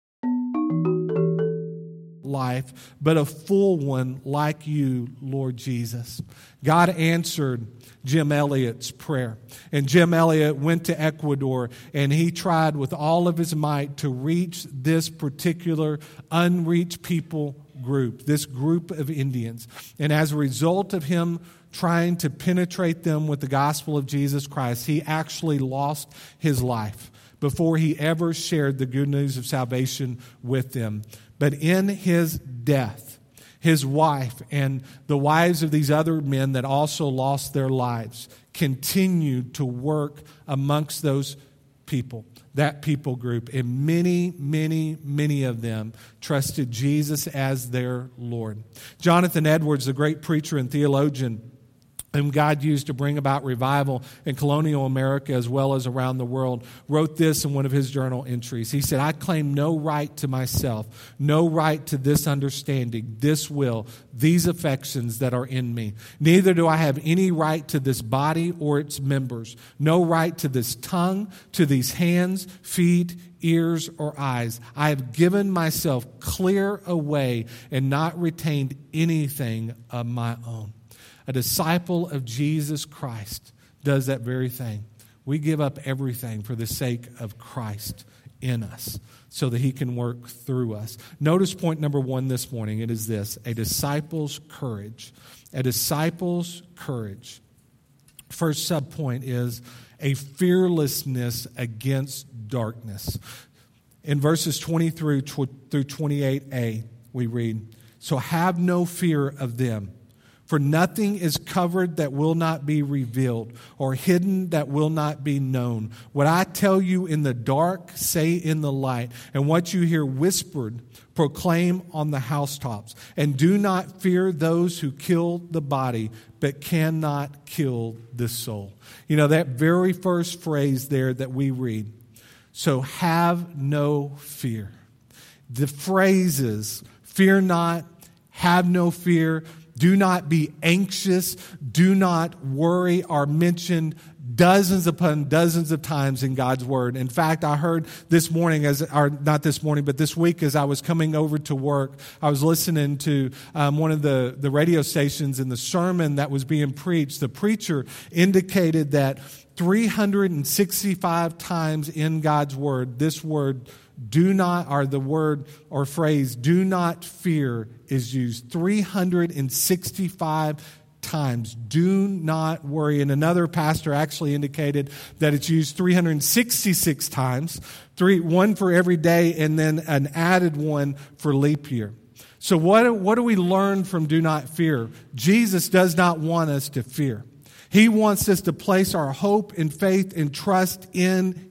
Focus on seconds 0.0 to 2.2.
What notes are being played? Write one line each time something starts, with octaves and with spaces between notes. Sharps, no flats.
B3
D#4
E3
F#4
A4
E3 G4
A4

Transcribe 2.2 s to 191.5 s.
life, but a full one like you, Lord Jesus. God answered Jim Elliot's prayer. And Jim Elliot went to Ecuador and he tried with all of his might to reach this particular unreached people group, this group of Indians. And as a result of him trying to penetrate them with the gospel of Jesus Christ, he actually lost his life before he ever shared the good news of salvation with them. But in his death, his wife and the wives of these other men that also lost their lives continued to work amongst those people that people group. And many, many, many of them trusted Jesus as their Lord. Jonathan Edwards, the great preacher and theologian, whom God used to bring about revival in colonial America as well as around the world, wrote this in one of his journal entries. He said, I claim no right to myself, no right to this understanding, this will, these affections that are in me. Neither do I have any right to this body or its members, no right to this tongue, to these hands, feet, ears, or eyes. I have given myself clear away and not retained anything of my own. A disciple of Jesus Christ does that very thing. We give up everything for the sake of Christ in us so that he can work through us. Notice point number one this morning it is this a disciple's courage. A disciple's courage. First subpoint is a fearlessness against darkness. In verses 20 through, through 28a, we read, So have no fear of them For nothing is covered that will not be revealed, or hidden that will not be known. What I tell you in the dark, say in the light, and what you hear whispered, proclaim on the housetops. And do not fear those who kill the body, but cannot kill the soul. You know, that very first phrase there that we read. So have no fear. The phrases, fear not, have no fear, do not be anxious. Do not worry are mentioned dozens upon dozens of times in God's word. In fact, I heard this morning as, or not this morning, but this week as I was coming over to work, I was listening to um, one of the, the radio stations and the sermon that was being preached. The preacher indicated that 365 times in God's word, this word do not, or the word or phrase, do not fear is used 365 times. Do not worry. And another pastor actually indicated that it's used 366 times, three, one for every day, and then an added one for leap year. So what, what do we learn from do not fear? Jesus does not want us to fear. He wants us to place our hope and faith and trust in